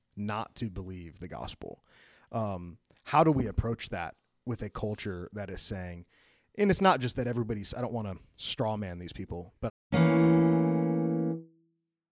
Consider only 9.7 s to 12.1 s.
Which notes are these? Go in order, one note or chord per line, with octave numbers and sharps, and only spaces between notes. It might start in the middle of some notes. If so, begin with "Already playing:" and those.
E3 A3 A#3 C#4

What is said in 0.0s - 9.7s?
not to believe the gospel. Um, how do we approach that with a culture that is saying, and it's not just that everybody's, I don't want to straw man these people, but